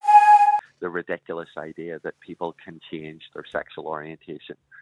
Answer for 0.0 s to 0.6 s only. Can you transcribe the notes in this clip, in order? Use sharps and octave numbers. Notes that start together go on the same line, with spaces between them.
G#5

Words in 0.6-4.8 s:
the ridiculous idea that people can change their sexual orientation